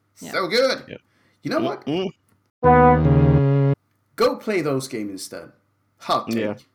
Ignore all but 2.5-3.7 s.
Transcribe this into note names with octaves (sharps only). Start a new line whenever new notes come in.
D#2 B3
C#3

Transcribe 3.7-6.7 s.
Go play those games instead. Hot take. yeah,